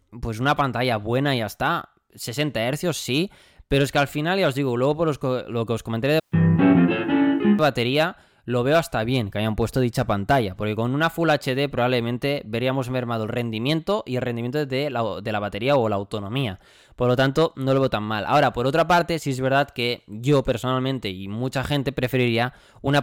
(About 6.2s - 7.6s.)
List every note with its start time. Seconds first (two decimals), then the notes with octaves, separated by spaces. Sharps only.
6.33 G2 E3
6.58 F#3 C#4 G4 B4 C#5 E5
6.75 F3 C4 F4 A4 C5
6.88 E4 F4 A4 C#5
7.08 C#4 D4 E4 A4
7.40 G#3 F4 G#4